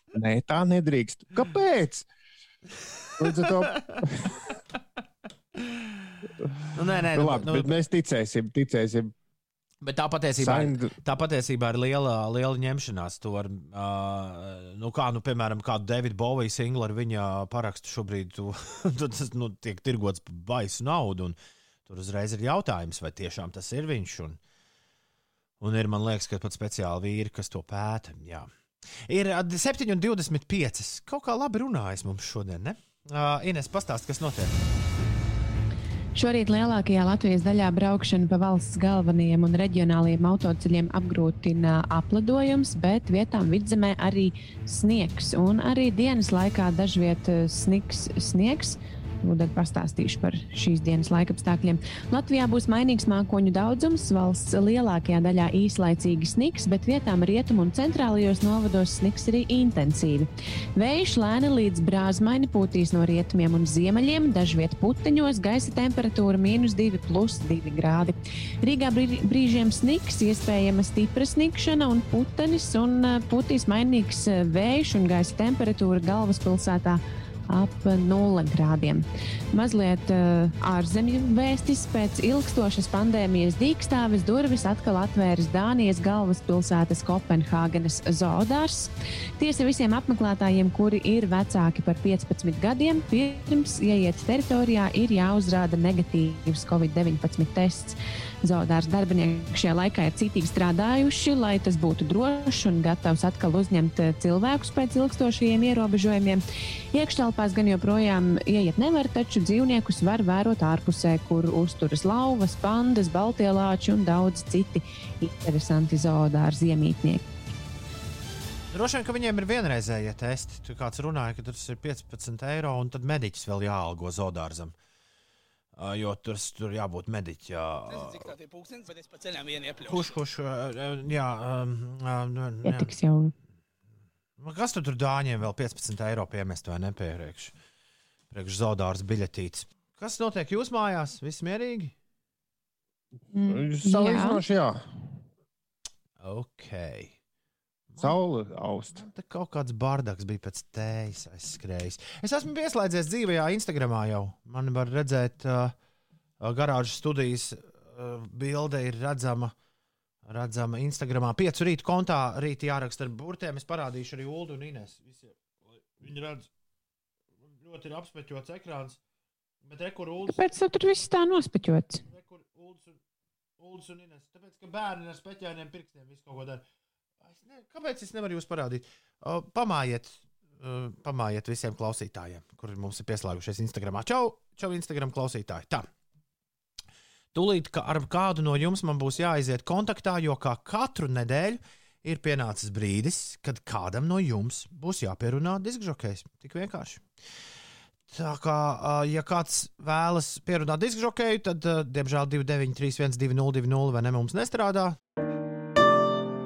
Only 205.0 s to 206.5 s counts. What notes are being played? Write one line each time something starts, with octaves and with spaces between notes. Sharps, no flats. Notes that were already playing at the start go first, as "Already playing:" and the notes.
D#3 A#3 D4
C3 F3 A3 D4 D5